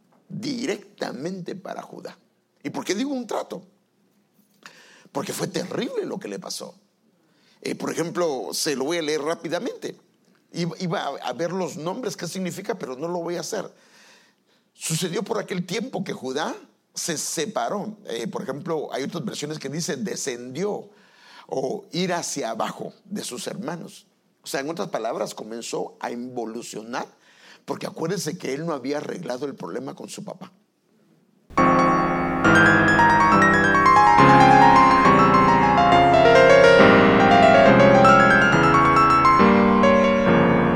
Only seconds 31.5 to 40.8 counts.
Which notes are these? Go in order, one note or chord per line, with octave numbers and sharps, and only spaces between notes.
G#1 G#2 F3 C4 C#6
C#6
G#1 G#2 E3 F6
G6
G#6
G#6
A#5
A#5
C#6
G1 G2 E3 G3 E6
A#6
G#6
G6
C#6
C6
G#5
A#5
C#2 C#3 F3 C4 C6
G#5
G5
G#5
A#5
C6
C6
E2 C#3 G3 C4 C#6
E6
C6
A#5
G#5
F5
F2 C#3 F3 F5
E5
A#4
C5
C#5
A#4
A#1 G#2 G3 C4
G5
F5
E5
C#5
C2 C3 F3 G#3 C#4 C5
C#5
G5
E6
F6
G#6
G6
F6
E2 C#3 E3 F6
E6
C#6
C#6
E6
E6
C6
G2 G3 A#3
C#5
C#5
G1 F2 C#3 F3 A#3